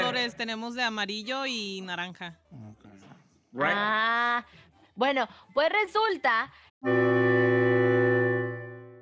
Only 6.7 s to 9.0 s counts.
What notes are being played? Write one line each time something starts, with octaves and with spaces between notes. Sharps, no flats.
A#2 C4 F#4 B4 D5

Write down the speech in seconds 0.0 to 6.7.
colores. Tenemos de amarillo y naranja. Right. Ah, bueno, pues resulta